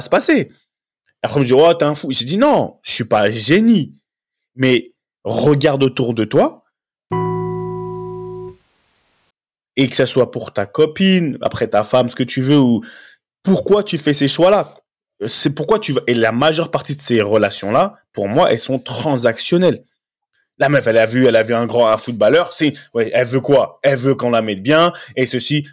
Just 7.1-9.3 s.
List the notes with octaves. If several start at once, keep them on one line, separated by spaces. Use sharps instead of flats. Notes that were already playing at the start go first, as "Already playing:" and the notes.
A1 F#4 B5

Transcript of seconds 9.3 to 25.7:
et que ça soit pour ta copine, après ta femme, ce que tu veux, ou pourquoi tu fais ces choix-là? C'est pourquoi tu vas. Et la majeure partie de ces relations-là, pour moi, elles sont transactionnelles. La meuf, elle a vu, elle a vu un grand un footballeur. C'est, ouais, elle veut quoi? Elle veut qu'on la mette bien et ceci.